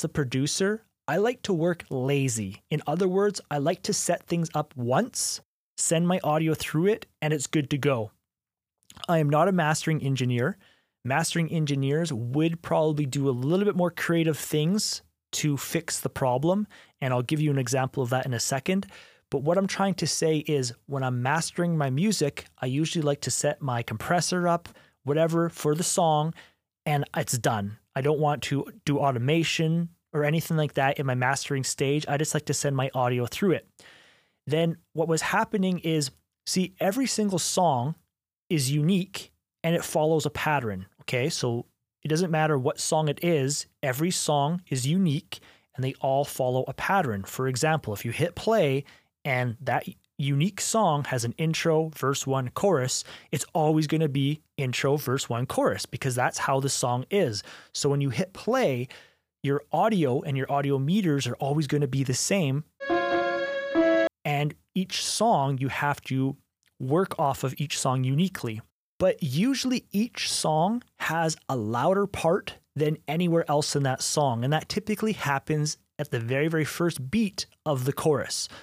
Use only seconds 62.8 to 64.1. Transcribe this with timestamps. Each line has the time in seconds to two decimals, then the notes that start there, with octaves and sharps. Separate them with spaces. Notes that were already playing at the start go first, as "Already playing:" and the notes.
Already playing: C#5
62.90 F4
63.11 F4
63.75 E4 C#5